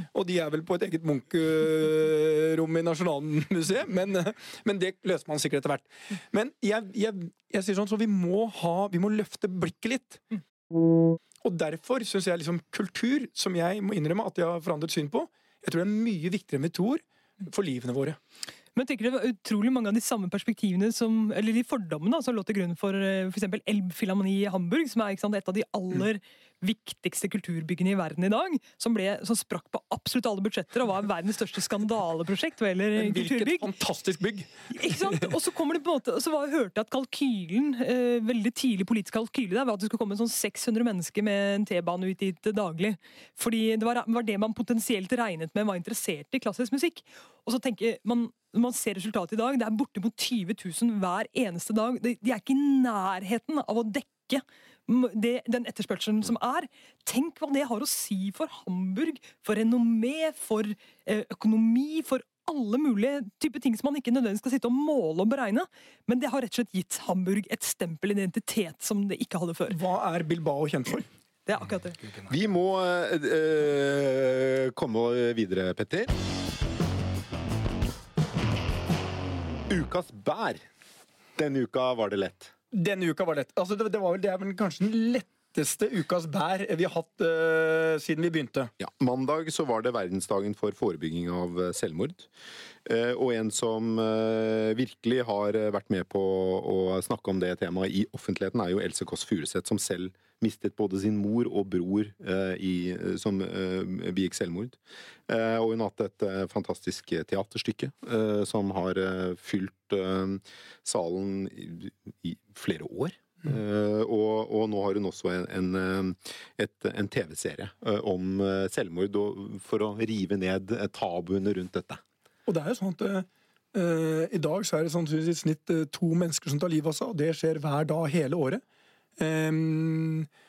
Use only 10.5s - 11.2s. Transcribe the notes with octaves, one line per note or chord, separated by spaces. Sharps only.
E3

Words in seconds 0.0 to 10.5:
Og de er vel på et eget Munch-rom i Nasjonalmuseet, men, men det løser man sikkert etter hvert. Men jeg, jeg, jeg sier sånn, så vi må, ha, vi må løfte blikket litt.